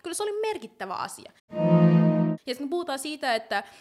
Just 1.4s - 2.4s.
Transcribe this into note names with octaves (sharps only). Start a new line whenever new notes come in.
E3 F3 A3 D#4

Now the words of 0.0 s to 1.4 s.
kyllä se oli merkittävä asia.